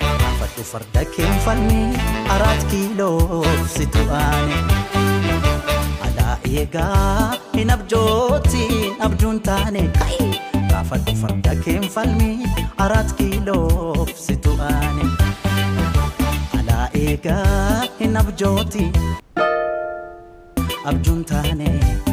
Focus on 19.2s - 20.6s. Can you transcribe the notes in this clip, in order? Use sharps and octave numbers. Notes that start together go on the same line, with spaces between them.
F4 A4 D#5